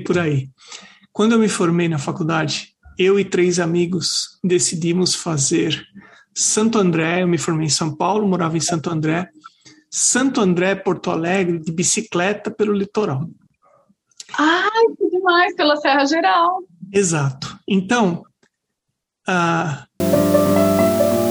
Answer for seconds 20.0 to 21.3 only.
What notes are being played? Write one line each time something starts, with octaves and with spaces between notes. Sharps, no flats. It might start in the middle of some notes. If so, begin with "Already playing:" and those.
Already playing: G2 F3 E5
G2 D5
D5
G2
E5
A#2 E5
D5
A#2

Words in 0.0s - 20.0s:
por aí. Quando eu me formei na faculdade, eu e três amigos decidimos fazer Santo André. Eu me formei em São Paulo, morava em Santo André. Santo André, Porto Alegre, de bicicleta pelo litoral. Ai, que demais, pela Serra Geral. Exato. Então, ah,